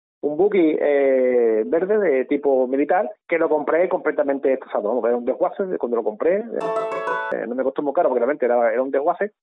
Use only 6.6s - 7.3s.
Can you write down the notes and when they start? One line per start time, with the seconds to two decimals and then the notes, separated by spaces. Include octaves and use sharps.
6.61 A3 E4 A5
6.76 E5
6.91 C#5
7.07 B4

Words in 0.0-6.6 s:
un buggy eh, verde de tipo militar que lo compré completamente destrozado. Era un desguace cuando lo compré,